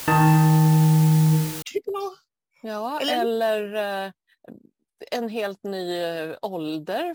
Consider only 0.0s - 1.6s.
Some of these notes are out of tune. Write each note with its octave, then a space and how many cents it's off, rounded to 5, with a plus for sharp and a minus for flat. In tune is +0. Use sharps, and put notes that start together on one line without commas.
D#3 +15 A5 +10